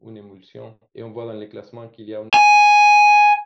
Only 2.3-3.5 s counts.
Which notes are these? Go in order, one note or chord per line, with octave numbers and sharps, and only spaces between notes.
G#5